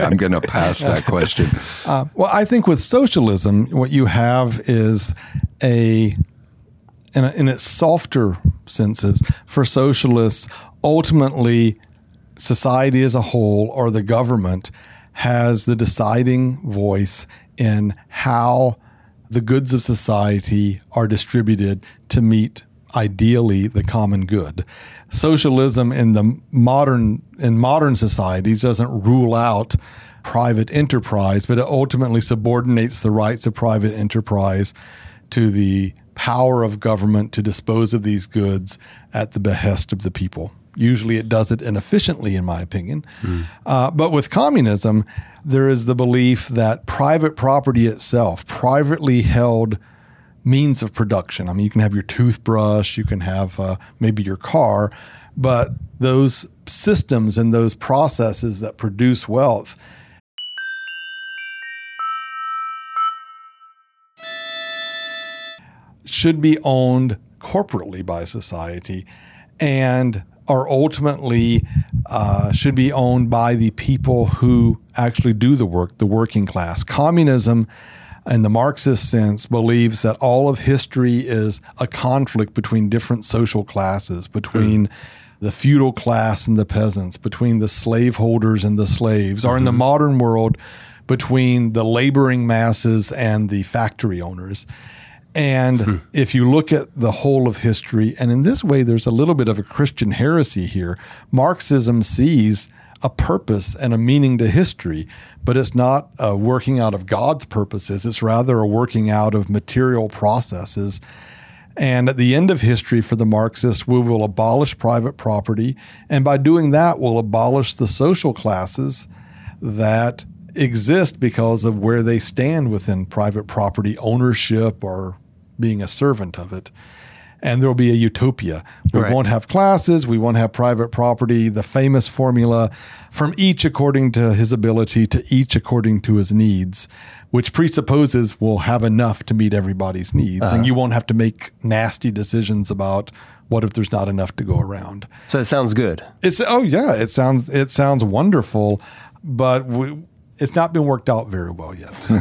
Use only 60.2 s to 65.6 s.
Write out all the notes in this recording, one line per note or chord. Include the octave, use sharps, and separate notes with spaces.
F#7
G6
F7
D7
A#6
E6
E6
E5 A6